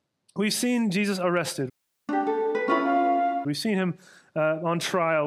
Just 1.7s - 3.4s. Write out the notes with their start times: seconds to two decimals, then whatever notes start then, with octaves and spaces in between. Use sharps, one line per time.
2.09 D4 G4
2.27 A4
2.55 B4
2.68 C#4 E4 F4 B5
2.85 F5